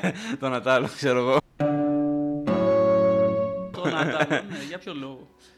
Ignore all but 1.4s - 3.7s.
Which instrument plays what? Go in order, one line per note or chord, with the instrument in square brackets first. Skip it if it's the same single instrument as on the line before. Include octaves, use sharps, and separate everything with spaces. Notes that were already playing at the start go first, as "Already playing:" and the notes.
[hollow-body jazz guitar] D3
[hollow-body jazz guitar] F#2 A2 [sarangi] C#5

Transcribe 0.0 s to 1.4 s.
τον Ατάλο, ξέρω εγώ.